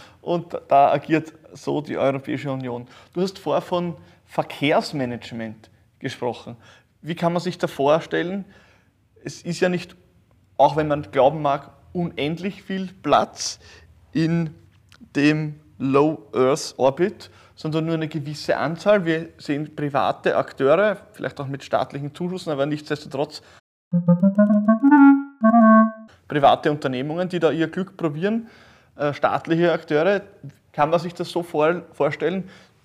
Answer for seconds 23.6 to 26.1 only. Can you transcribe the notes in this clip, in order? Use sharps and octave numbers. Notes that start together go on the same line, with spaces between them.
F3
F3
G3
G#3
A3
G#3
A3
C#4
D4
C#4
A3
A#3
A3